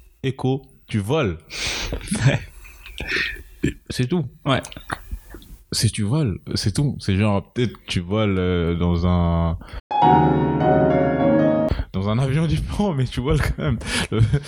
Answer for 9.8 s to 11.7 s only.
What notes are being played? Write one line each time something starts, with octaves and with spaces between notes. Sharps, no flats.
G#5
F1 D#2 C#3 F#3 F#5 A#5
F1 D#2 C#3 F#3 D#5 F#5
C#5 F5
G#2 D#3 A#3 C#4 C#5
D#5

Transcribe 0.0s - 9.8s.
éco, tu voles. c'est tout. Ouais si tu voles, c'est tout. C'est genre peut-être tu voles euh, dans un